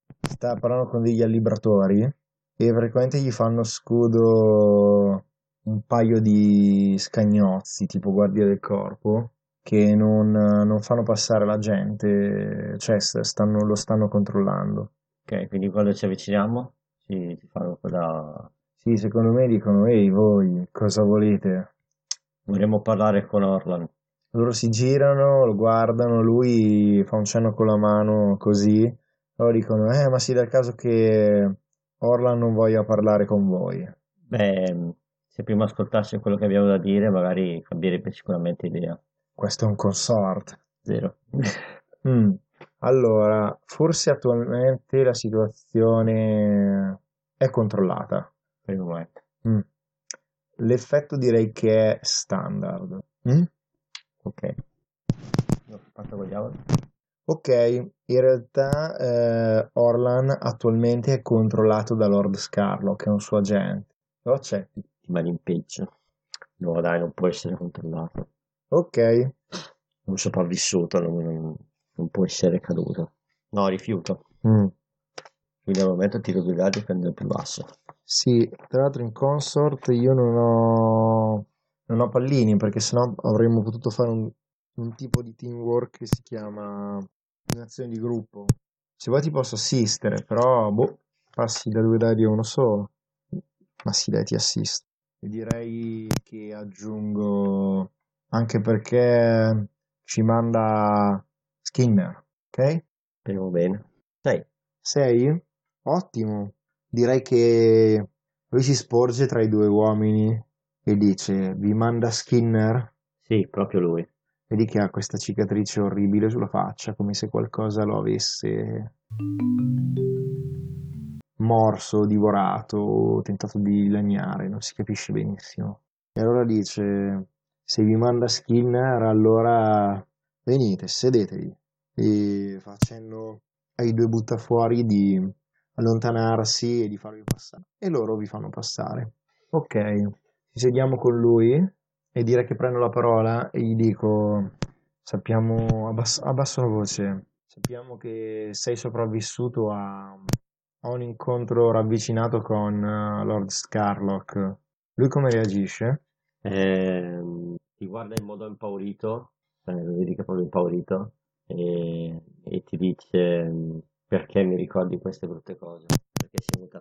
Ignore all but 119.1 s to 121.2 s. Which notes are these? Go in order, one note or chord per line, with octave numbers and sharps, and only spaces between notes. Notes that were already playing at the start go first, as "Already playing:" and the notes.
Already playing: A2
D4
B3
C3
F3
G4
D3
F2
F3
D3
A3